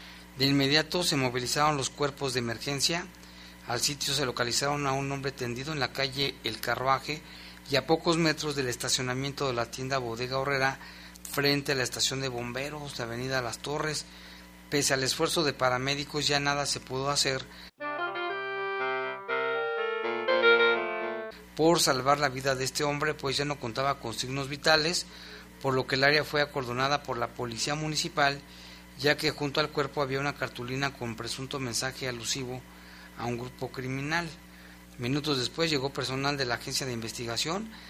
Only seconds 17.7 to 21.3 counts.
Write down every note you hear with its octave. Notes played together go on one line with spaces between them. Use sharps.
C3 D4
F4
G3
F4
C3 G4
G3
C3
G3
C3 A#4
G3
A3
A#2
A#2 C5
A#4
F3
A#4
A3
A#2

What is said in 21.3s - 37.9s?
por salvar la vida de este hombre, pues ya no contaba con signos vitales, por lo que el área fue acordonada por la policía municipal, ya que junto al cuerpo había una cartulina con presunto mensaje alusivo a un grupo criminal. Minutos después llegó personal de la agencia de investigación